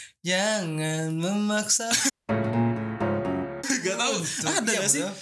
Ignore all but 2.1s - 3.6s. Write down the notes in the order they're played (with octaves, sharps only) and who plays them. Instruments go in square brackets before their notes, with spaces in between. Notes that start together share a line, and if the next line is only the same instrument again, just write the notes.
[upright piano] C#2 C#3 F3 A3 C#4 [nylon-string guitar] A2
[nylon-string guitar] A2
A#2
A2
[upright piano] C#2 C#3 F3 A3 C#4 [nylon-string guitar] G#2
[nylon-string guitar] F#2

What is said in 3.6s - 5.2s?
Gak tau Ada Iya, gak sih.